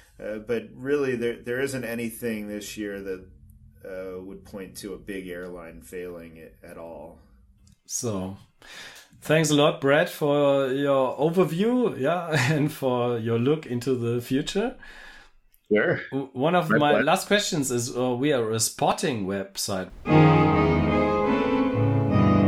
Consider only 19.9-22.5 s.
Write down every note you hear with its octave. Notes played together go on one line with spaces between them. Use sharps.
F#2 D#3 F3 G#4
E2 G#3 D#4 D#5
G#4 C5
A3 C4 C#4 A4 B4
A2 C#3
D2 G2 B2 D3 E3 D#5